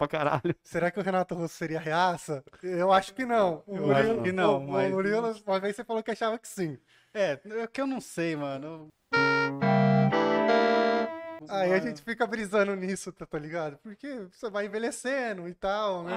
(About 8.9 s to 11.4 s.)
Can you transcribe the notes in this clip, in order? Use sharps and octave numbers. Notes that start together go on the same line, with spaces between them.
C#3 A#4
C#3 G3 A#3 E5 G5
E3 A3 D4 E4 G4
A#3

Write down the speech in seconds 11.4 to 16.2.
Eu- Aí a mas- gente fica brisando nisso, tá, tá ligado? Porque você vai envelhecendo e tal, né?